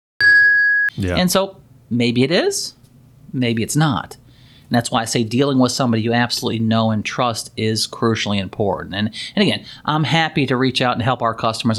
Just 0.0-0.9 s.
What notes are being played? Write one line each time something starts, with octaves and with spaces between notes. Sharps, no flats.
G#6